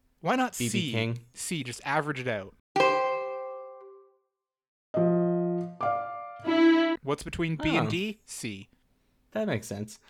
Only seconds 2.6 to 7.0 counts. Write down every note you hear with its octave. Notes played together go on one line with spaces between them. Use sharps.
G4 C5
F3 D#5
D5 F5 D6
D4 E4